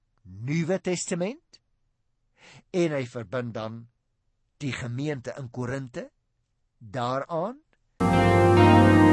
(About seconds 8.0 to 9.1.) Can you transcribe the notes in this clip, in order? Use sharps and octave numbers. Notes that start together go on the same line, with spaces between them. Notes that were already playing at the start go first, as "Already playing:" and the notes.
Already playing: A1 G2 F3 A#3 C4
A1 C4
G2 F3 D#4